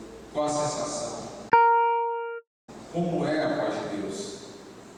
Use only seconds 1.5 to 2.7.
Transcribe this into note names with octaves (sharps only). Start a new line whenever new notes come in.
A#4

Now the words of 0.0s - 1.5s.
Qual a sensação?